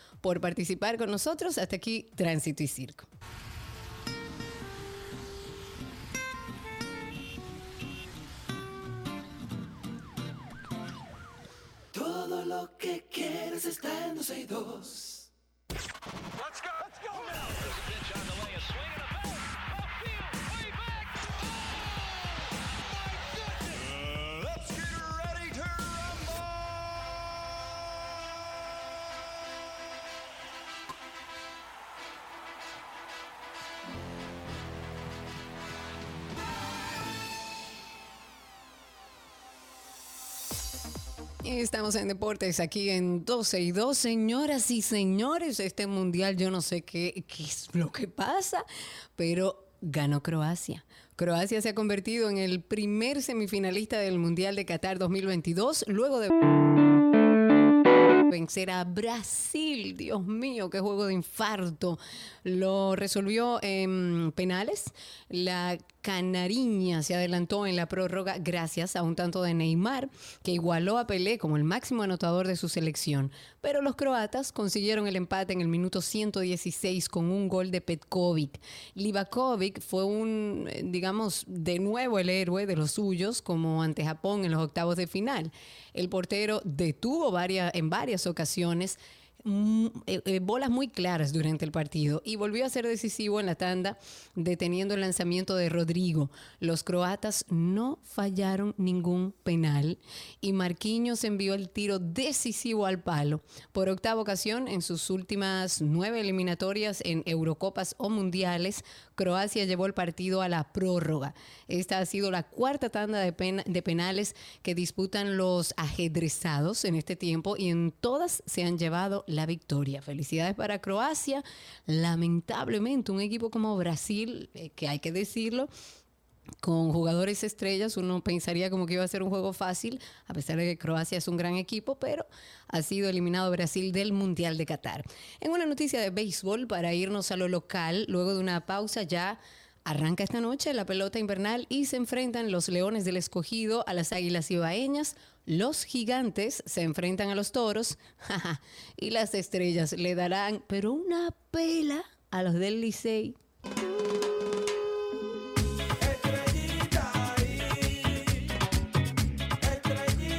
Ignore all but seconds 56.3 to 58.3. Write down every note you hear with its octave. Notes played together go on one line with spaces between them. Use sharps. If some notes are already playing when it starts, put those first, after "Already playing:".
Already playing: E4
D3
D4
A3
D4
D4 F#4 B4
F#4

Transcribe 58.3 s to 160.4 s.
vencer a Brasil. Dios mío, qué juego de infarto. Lo resolvió en penales. La Canariña se adelantó en la prórroga gracias a un tanto de Neymar, que igualó a Pelé como el máximo anotador de su selección. Pero los croatas consiguieron el empate en el minuto 116 con un gol de Petkovic. Livakovic fue un, eh, digamos, de nuevo el héroe de los suyos como ante Japón en los octavos de final. El portero detuvo varias, en varias ocasiones eh, eh, bolas muy claras durante el partido y volvió a ser decisivo en la tanda deteniendo el lanzamiento de Rodrigo. Los croatas no fallaron ningún penal y Marquinhos envió el tiro decisivo al palo. Por octava ocasión en sus últimas nueve eliminatorias en Eurocopas o Mundiales, Croacia llevó el partido a la prórroga. Esta ha sido la cuarta tanda de, de penales que disputan los ajedrezados en este tiempo y en todas se han llevado la victoria. Felicidades para Croacia. Lamentablemente, un equipo como Brasil, eh, que hay que decirlo, con jugadores estrellas, uno pensaría como que iba a ser un juego fácil, a pesar de que Croacia es un gran equipo, pero ha sido eliminado Brasil del Mundial de Qatar. En una noticia de béisbol, para irnos a lo local, luego de una pausa ya Arranca esta noche la pelota invernal y se enfrentan los Leones del Escogido a las Águilas Ibaeñas. Los Gigantes se enfrentan a los Toros. y las Estrellas le darán, pero una pela a los del Licey.